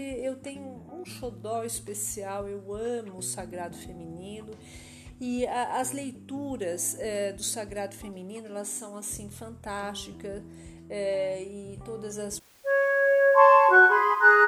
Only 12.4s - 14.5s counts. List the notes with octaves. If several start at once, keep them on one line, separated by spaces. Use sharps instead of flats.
C#5
C#5 A5 C6 C#6
F#4 C#6 F#6
G#4 B5 C6
G#4 A#5 F#6